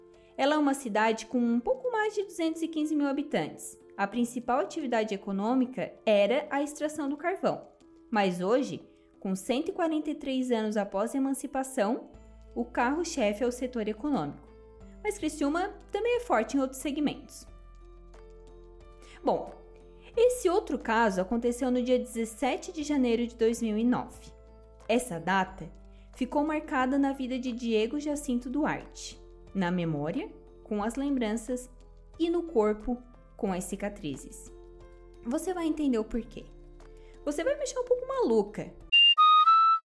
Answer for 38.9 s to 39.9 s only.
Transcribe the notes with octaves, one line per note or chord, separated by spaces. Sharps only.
F7
D#6
E6